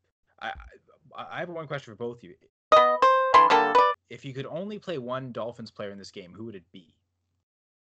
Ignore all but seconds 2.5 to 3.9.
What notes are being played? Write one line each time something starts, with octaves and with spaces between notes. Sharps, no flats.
B3 D#5
C5
D3 E3 E4 C6
D3 G3 A#3 A4
B4 D5